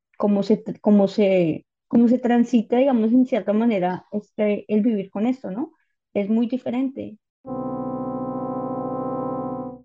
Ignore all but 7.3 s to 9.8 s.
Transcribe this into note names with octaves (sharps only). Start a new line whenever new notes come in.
B1 D3 B3 C4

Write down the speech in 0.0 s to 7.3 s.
cómo se, cómo se, cómo se transita, digamos, en cierta manera este, el vivir con esto, ¿no? Es muy diferente,